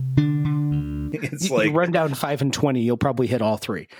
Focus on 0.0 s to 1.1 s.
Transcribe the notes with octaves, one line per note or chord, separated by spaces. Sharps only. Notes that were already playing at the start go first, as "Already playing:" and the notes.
Already playing: C3
D3 D4
D3
D2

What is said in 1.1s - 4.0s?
It's You- like you run down five and 20, you'll probably hit all three.